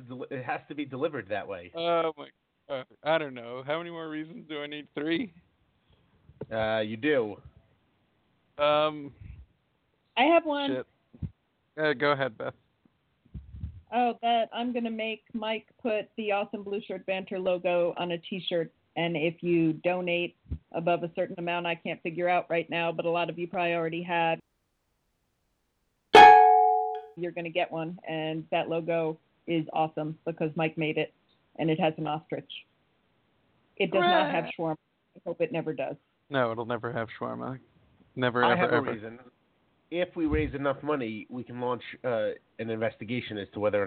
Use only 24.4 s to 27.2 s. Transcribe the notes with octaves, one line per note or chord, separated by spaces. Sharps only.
A4 F#5 G#5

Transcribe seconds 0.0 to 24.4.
Del- it has to be delivered that way. oh my god! I don't know. How many more reasons do I need? Three. Uh, you do. Um. I have one. Shit. Uh, go ahead, Beth. Oh, that I'm gonna make Mike put the awesome blue shirt banter logo on a T-shirt, and if you donate above a certain amount, I can't figure out right now, but a lot of you probably already have.